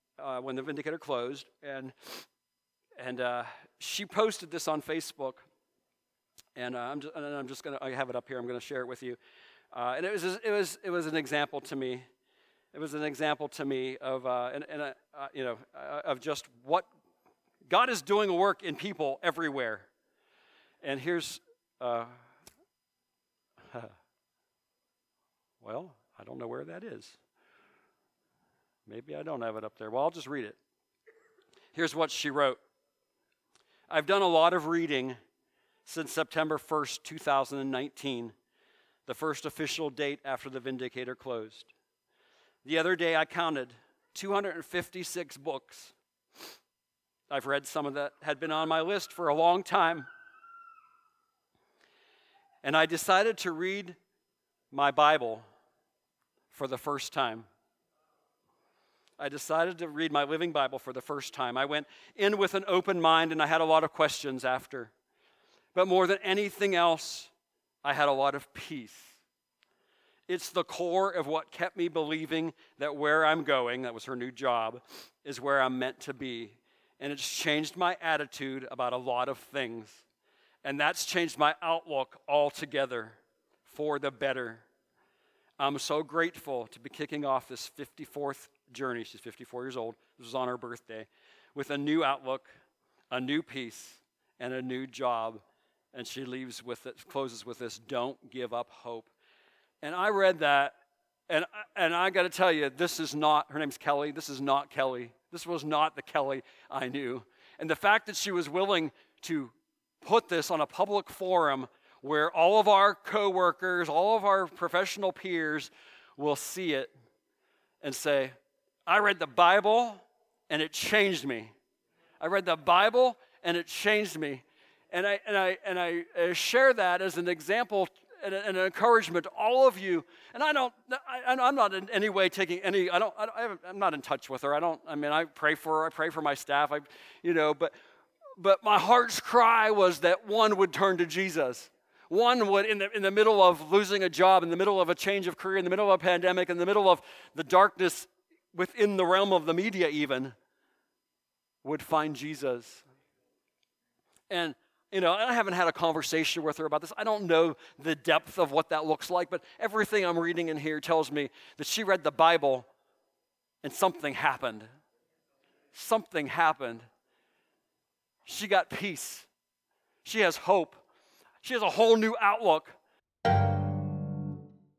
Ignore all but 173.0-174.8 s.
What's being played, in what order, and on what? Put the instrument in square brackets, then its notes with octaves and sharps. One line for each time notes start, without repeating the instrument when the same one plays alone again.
[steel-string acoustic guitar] G2 D3 F#3 [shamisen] A#3 G4 G5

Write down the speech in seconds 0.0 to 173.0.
uh, when the Vindicator closed, and and uh, she posted this on Facebook, and uh, I'm just, and I'm just gonna I have it up here. I'm gonna share it with you, uh, and it was it was it was an example to me. It was an example to me of and, and you know of just what God is doing a work in people everywhere. And here's well, I don't know where that is. Maybe I don't have it up there. Well, I'll just read it. Here's what she wrote I've done a lot of reading since September 1st, 2019, the first official date after the Vindicator closed. The other day I counted 256 books. I've read some of that had been on my list for a long time. And I decided to read my Bible for the first time. I decided to read my Living Bible for the first time. I went in with an open mind and I had a lot of questions after. But more than anything else, I had a lot of peace. It's the core of what kept me believing that where I'm going, that was her new job, is where I'm meant to be. And it's changed my attitude about a lot of things. And that's changed my outlook altogether for the better. I'm so grateful to be kicking off this 54th journey. She's 54 years old. This was on her birthday. With a new outlook, a new peace, and a new job. And she leaves with it, closes with this don't give up hope. And I read that And, and I got to tell you, this is not, her name's Kelly. This is not Kelly. This was not the Kelly I knew. And the fact that she was willing to put this on a public forum where all of our coworkers, all of our professional peers will see it and say, I read the Bible and it changed me. I read the Bible and it changed me. And I, and I, and I uh, share that as an example and an encouragement to all of you. And I don't, I, am not in any way taking any, I don't, I am not in touch with her. I don't, I mean, I pray for her, I pray for my staff, I, you know, but, but my heart's cry was that one would turn to Jesus. One would, in the, in the middle of losing a job, in the middle of a change of career, in the middle of a pandemic, in the middle of the darkness within the realm of the media, even, would find Jesus. And you know, I haven't had a conversation with her about this. I don't know the depth of what that looks like, but everything I'm reading in here tells me that she read the Bible and something happened. Something happened. She got peace. She has hope. She has a whole new outlook.